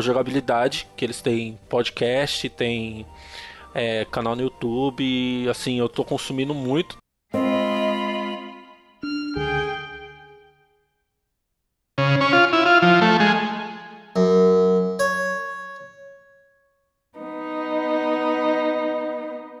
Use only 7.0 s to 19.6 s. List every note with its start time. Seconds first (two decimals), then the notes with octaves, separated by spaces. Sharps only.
7.34 G#3 C4 F4 D#5 B5
9.03 D4 F6
9.36 C#2 D3 G#4 G5
11.98 C#3
12.21 C#4
12.33 F4
12.53 E4
12.66 F4
12.82 F3
13.01 A3
13.20 G#3
14.16 F#2
14.99 C#5
17.17 B3 D#4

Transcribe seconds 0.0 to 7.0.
Jogabilidade, que eles têm podcast, tem é, canal no YouTube, assim, eu tô consumindo muito,